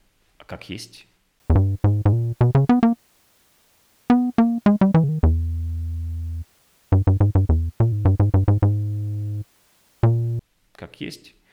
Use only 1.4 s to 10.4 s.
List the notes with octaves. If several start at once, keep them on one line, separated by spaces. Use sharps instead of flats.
E2
G2
G#2
G#2
A#2
B2
C#3
B3
A#3
B3
A#3
G#3
G3
E3
C#3
D#3
E2
G2
G2
G#2
G2
E2
A#2
G#2
G2
G#2
G2
G#2
G#2
A#2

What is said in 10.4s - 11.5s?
Как есть.